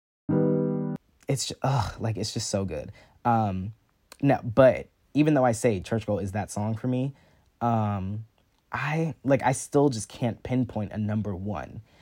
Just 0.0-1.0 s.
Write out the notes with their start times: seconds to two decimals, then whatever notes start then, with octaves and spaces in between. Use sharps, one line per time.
0.29 D#3 G3 B3